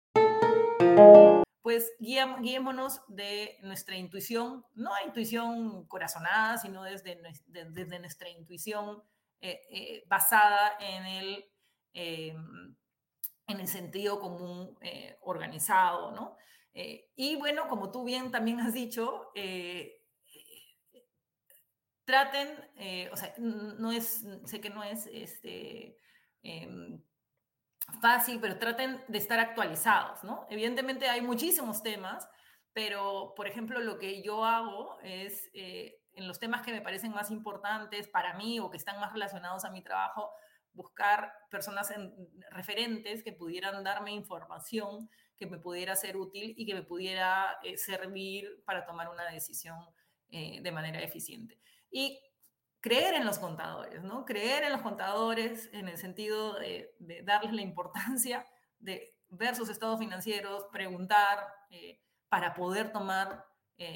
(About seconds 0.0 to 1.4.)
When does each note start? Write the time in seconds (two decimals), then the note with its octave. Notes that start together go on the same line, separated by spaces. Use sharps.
0.16 A4
0.42 A#4
0.80 F3
0.97 G#3
1.14 D4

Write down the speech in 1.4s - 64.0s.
pues guiémonos de nuestra intuición, no a intuición corazonada, sino desde, desde nuestra intuición eh, basada en el em, en el sentido común eh, organizado, ¿no? Eh, y bueno, como tú bien también has dicho, eh, traten, o sea, no es, sé que no es este, em, fácil, pero traten de estar actualizados, ¿no? Evidentemente hay muchísimos temas, pero por ejemplo, lo que yo hago es, en los temas que me parecen más importantes para mí o que están más relacionados a mi trabajo, buscar personas en, referentes que pudieran darme información que me pudiera ser útil y que me pudiera eh, servir para tomar una decisión eh, de manera eficiente. Y creer en los contadores, ¿no? Creer en los contadores en el sentido de, darles la importancia de ver sus estados financieros, preguntar eh, para poder tomar